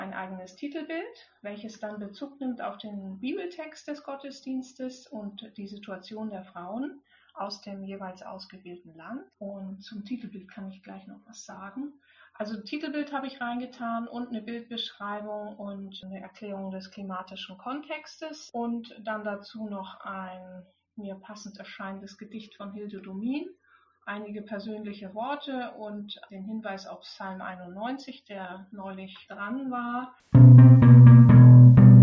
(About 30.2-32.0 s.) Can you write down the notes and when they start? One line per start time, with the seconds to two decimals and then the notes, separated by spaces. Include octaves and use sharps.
30.35 B2 C#4
30.58 C4
30.82 B2 A#3
31.06 A#3
31.29 B2 G#3
31.77 B2 G3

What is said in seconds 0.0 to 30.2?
ein eigenes Titelbild, welches dann Bezug nimmt auf den Bibeltext des Gottesdienstes und die Situation der Frauen. aus dem jeweils ausgewählten Land. Und zum Titelbild kann ich gleich noch was sagen. Also Titelbild habe ich reingetan und eine Bildbeschreibung und eine Erklärung des klimatischen Kontextes und dann dazu noch ein mir passend erscheinendes Gedicht von Hilde Domin einige persönliche Worte und den Hinweis auf Psalm 91, der neulich dran war.